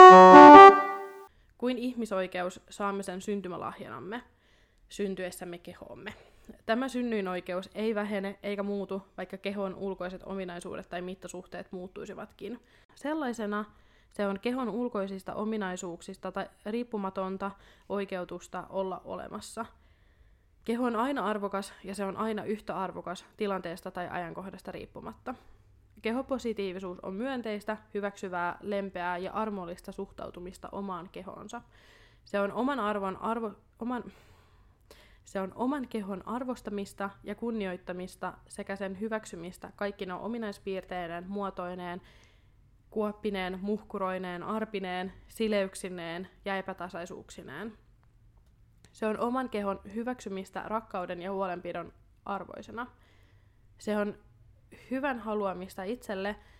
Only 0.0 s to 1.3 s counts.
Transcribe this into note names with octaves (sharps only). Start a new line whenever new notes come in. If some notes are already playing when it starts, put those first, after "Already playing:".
Already playing: F#4
F#3
D4
G4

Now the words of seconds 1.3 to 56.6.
Kuin ihmisoikeus saamme sen syntymälahjanamme, syntyessämme kehoomme. Tämä synnyin-oikeus ei vähene eikä muutu, vaikka kehon ulkoiset ominaisuudet tai mittasuhteet muuttuisivatkin. Sellaisena se on kehon ulkoisista ominaisuuksista tai riippumatonta oikeutusta olla olemassa. Keho on aina arvokas ja se on aina yhtä arvokas tilanteesta tai ajankohdasta riippumatta. Kehopositiivisuus on myönteistä, hyväksyvää, lempeää ja armollista suhtautumista omaan kehoonsa. Se on oman arvon arvo, oman, se on oman kehon arvostamista ja kunnioittamista sekä sen hyväksymistä kaikki ne ominaispiirteinen, muotoineen kuoppineen, muhkuroineen, arpineen, sileyksineen ja epätasaisuuksineen. Se on oman kehon hyväksymistä rakkauden ja huolenpidon arvoisena. Se on hyvän haluamista itselle,